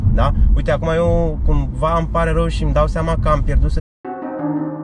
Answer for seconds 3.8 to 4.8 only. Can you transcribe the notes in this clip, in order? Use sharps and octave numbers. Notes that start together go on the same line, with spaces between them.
C4 F#4
C4 D#4
D#3 D4
C4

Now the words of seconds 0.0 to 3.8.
Da? Uite, acum eu cumva îmi pare rău și îmi dau seama că am pierdut, să